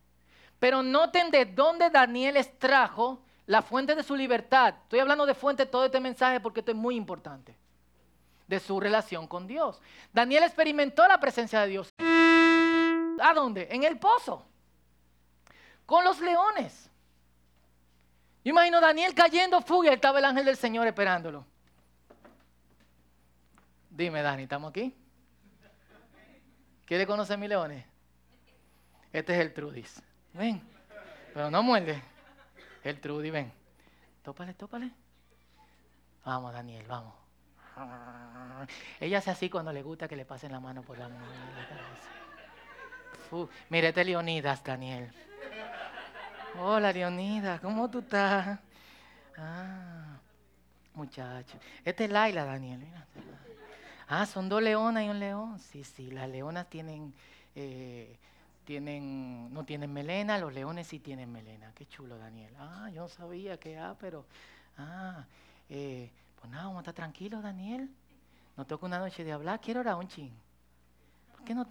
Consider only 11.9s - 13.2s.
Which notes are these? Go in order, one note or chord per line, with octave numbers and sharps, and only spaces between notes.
E4